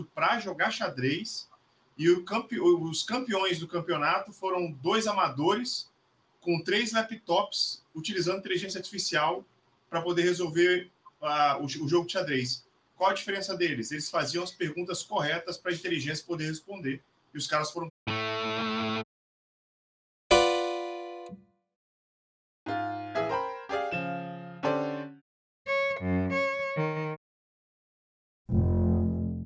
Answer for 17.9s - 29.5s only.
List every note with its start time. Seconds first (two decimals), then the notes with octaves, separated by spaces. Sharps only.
18.08 A2 A3
20.31 F4 B4 D5 F#5
22.66 G#2 F4
23.15 A#1 E3 G#4 E5 G#6
23.29 A#4 C5 G5 B5
23.69 G4 G#4 D5 F5
23.91 C#3 F3 E7
24.63 D3 C#4 G4 A4 C5 D5
25.67 C#5
26.01 F#2
26.34 C#5
26.76 D#3
28.52 F1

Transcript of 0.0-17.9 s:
para jogar xadrez e campe... os campeões do campeonato foram dois amadores com três laptops utilizando inteligência artificial para poder resolver uh, o, o, jogo de xadrez. Qual a diferença deles? Eles faziam as perguntas corretas para a inteligência poder responder e os caras foram